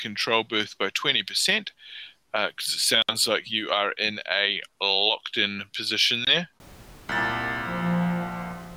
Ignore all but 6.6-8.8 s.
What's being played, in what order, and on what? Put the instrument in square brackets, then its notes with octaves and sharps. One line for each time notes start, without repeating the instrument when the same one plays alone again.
[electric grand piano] C2 A#2 A6
[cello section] F3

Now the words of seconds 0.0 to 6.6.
control booth by 20% because it sounds like you are in a locked in position there,